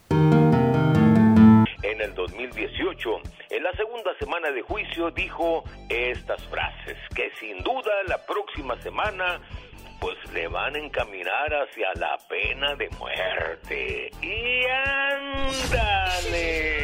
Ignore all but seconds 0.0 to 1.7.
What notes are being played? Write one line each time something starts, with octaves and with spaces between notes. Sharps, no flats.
D#3 G4
A#3
C3
D#3
A2
A3
A2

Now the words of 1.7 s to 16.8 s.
en el 2018. En la segunda semana de juicio dijo estas frases sin duda la próxima semana pues le van a encaminar hacia la pena de muerte. Y ándale.